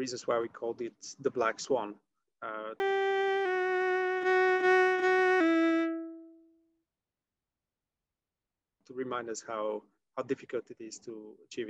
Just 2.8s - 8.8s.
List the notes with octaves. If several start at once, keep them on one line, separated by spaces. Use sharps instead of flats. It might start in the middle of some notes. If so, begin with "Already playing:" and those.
Already playing: G4
F#4
F#4
F#4
F#4
E4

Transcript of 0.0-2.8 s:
reasons why we called it the black swan, uh,